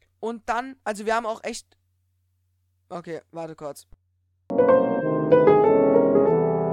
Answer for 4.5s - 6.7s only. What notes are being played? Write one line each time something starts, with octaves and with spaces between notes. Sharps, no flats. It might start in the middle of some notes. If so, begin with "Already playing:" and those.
Already playing: C2 B2 F#3 A#3 C#4
B4
C5
D2 C3 D#3
B4
G#4
E2 C3 D#3 G#3 C#4 A4
A#4
G#4
E2 C3 E3 G3 B3 A4